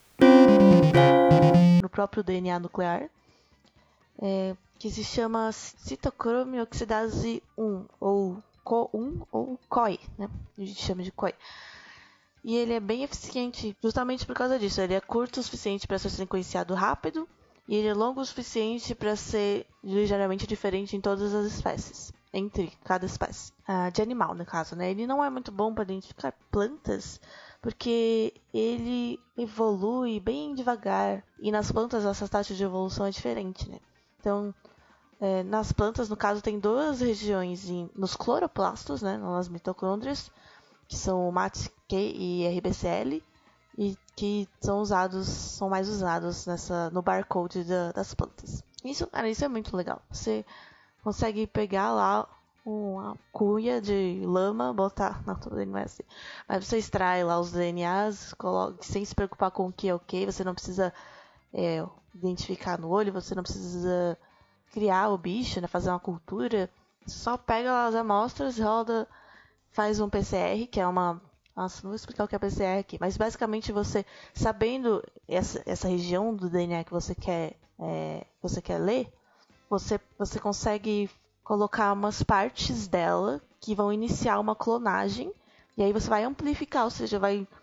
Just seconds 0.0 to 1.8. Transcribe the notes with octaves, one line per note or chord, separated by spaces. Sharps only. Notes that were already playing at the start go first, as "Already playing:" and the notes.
C4 C#4 F4 C5
G#3
G3
F3
D#3
C#3 C#4 F4 C5 F5 G#5
D#3
D#3
F3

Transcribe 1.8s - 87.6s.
no próprio DNA nuclear, é, que se chama citocrome oxidase 1, ou CO1 ou COI, né? A gente chama de COI. E ele é bem eficiente justamente por causa disso. Ele é curto o suficiente para ser sequenciado rápido e ele é longo o suficiente para ser ligeiramente diferente em todas as espécies, entre cada espécie. Ah, de animal, no caso, né? Ele não é muito bom para identificar plantas, porque ele evolui bem devagar, e nas plantas essa taxa de evolução é diferente, né? Então, é, nas plantas, no caso, tem duas regiões em, nos cloroplastos, né, nas mitocôndrias, que são o MAT-Q e RBCL, e que são usados, são mais usados nessa no barcode da, das plantas. Isso, cara, isso é muito legal. Você consegue pegar lá uma cuia de lama, botar. Não, tudo bem, não é assim. Mas você extrai lá os DNAs, coloca, sem se preocupar com o que é o que, você não precisa é, identificar no olho, você não precisa criar o bicho, né, fazer uma cultura, só pega as amostras, roda, faz um PCR, que é uma. Nossa, não vou explicar o que é PCR aqui, mas basicamente você, sabendo essa, essa região do DNA que você quer, é, você quer ler, você, você consegue colocar umas partes dela que vão iniciar uma clonagem, e aí você vai amplificar, ou seja, vai